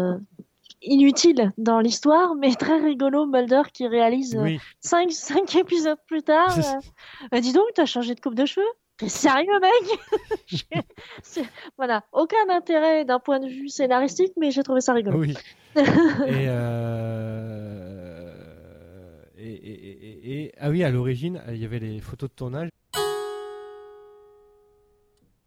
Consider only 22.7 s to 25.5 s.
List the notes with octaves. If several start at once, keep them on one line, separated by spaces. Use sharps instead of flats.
F#4 G#4 F#5 B5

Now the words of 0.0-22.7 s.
inutile dans l'histoire, mais très rigolo Mulder qui réalise euh, Oui, cinq, cinq épisodes plus tard. euh, Bah, dis donc, t'as changé de coupe de cheveux? T'es sérieux, mec? Voilà, aucun intérêt d'un point de vue scénaristique, mais j'ai trouvé ça rigolo. oui. et, euh, et, et- et- et- ah oui, à l'origine, il y avait les photos de tournage